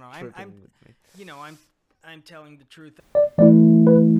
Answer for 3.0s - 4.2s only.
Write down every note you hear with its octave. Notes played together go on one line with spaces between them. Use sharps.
D5
E3 A3 E4 D5
B4